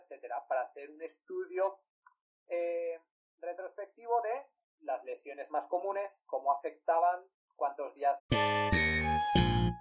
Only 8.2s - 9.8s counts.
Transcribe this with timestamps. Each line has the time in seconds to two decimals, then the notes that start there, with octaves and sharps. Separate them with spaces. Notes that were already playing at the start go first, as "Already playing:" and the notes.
8.32 G#2 D5 A5
8.72 D#2 A#6 C#7
9.04 G#5
9.35 A#1 G#2 F3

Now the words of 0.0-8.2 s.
etcétera, para hacer un estudio eh, retrospectivo de las lesiones más comunes, cómo afectaban, cuántos días